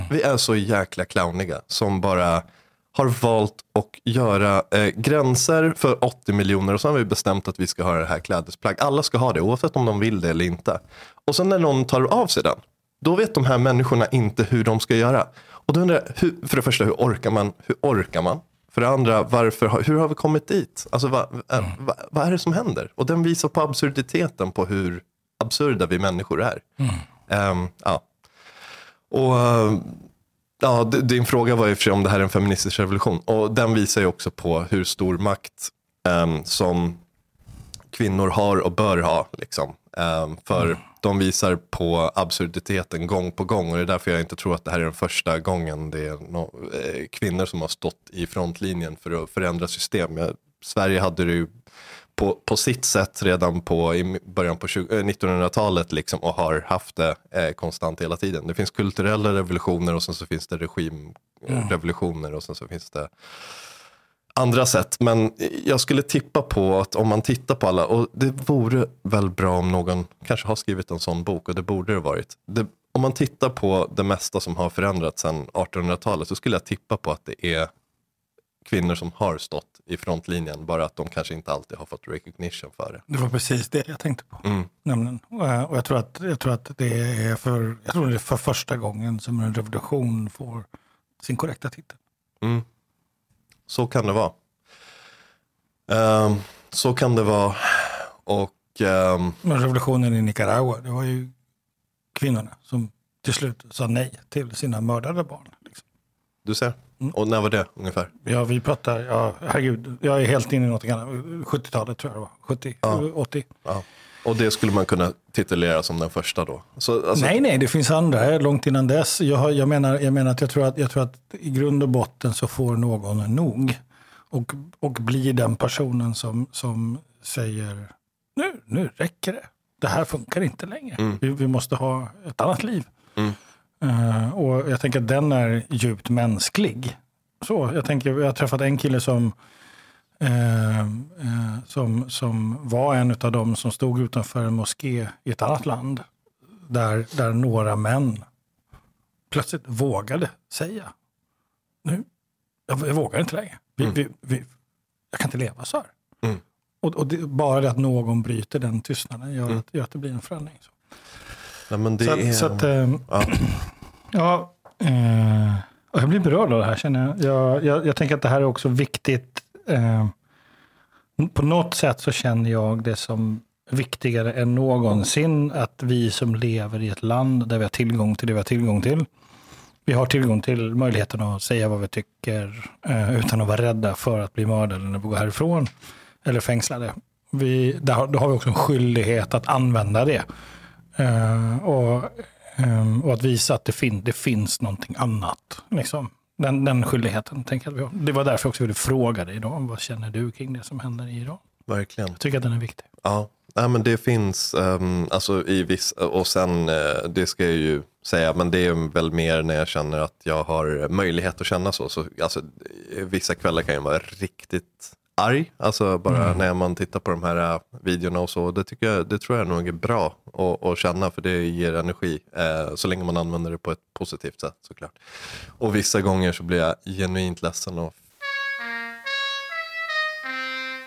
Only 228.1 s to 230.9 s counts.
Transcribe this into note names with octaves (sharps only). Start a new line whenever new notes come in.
C#5
A#3
C#5
E5
D#5
C4